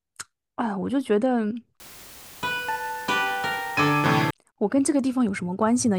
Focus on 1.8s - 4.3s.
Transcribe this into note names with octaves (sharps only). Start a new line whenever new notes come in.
B4
A5
G4 B4
A#4
D3 A4 D6 G#6 D#7
A2 C3 E3